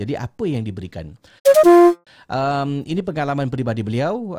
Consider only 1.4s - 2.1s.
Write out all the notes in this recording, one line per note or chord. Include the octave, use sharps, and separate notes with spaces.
C#5
D#5
F4